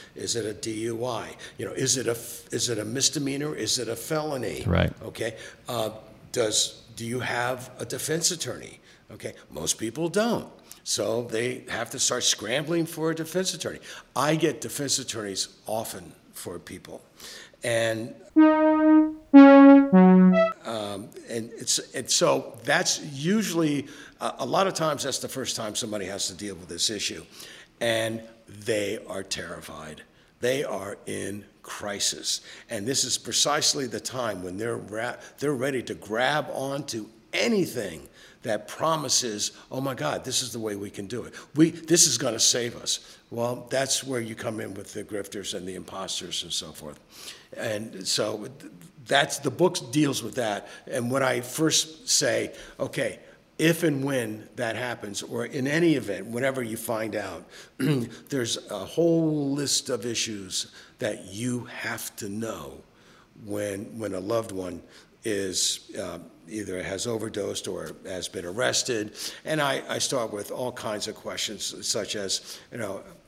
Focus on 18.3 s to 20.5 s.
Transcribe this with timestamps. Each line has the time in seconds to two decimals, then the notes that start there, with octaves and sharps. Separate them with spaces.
18.36 D#4
19.33 C#4
19.92 F#3
20.32 E5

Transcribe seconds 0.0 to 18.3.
Is it a DUI? You know, is it a is it a misdemeanor? Is it a felony? Right. Okay, uh, does, do you have a defense attorney? Okay, most people don't. So they have to start scrambling for a defense attorney. I get defense attorneys often for people. And,